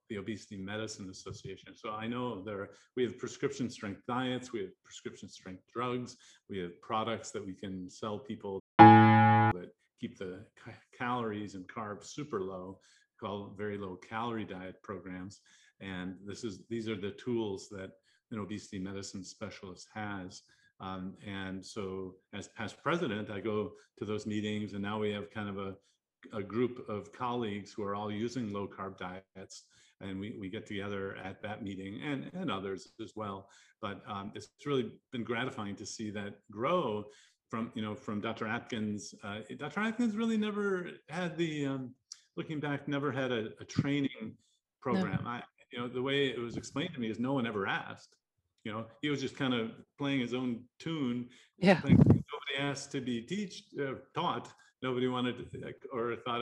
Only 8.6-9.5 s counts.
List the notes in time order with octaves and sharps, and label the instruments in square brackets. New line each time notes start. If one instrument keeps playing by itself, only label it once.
[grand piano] A2 G#5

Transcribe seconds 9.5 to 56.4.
that keep the ca- calories and carbs super low, called very low calorie diet programs. And this is these are the tools that an obesity medicine specialist has. Um, and so as past president, I go to those meetings and now we have kind of a a group of colleagues who are all using low carb diets and we, we get together at that meeting and, and others as well. But um, it's really been gratifying to see that grow from you know from dr atkins uh, dr atkins really never had the um, looking back never had a, a training program. No. i you know the way it was explained to me is no one ever asked. You know he was just kind of playing his own tune. Yeah. Nobody asked to be teach uh, taught nobody wanted to, or thought